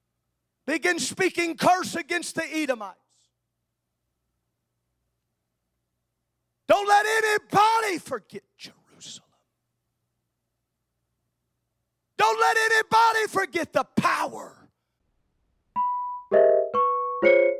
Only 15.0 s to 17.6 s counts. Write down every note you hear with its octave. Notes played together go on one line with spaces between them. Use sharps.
B5
G4 G#4 A#4 C5 D#5 E5
B4 C#6
F4 G#4 C5 C#5 C7 C#7